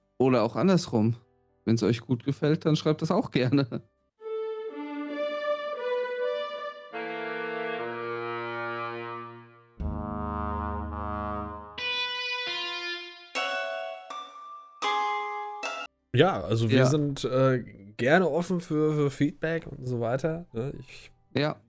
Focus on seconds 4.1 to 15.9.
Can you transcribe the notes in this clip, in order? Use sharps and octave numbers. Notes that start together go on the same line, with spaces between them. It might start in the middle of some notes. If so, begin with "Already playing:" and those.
A4
D4
D5
B4
D5
E3 A3 A#3
A#2
D#2 G#2
G#2
B4
F4
C#5 E5 F#5
D6
G#4 C6 D6 D#6
E5 F5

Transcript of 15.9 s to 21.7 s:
Ja, also wir ja. sind äh, gerne offen für, für, Feedback und so weiter. Ne? Ich, ja.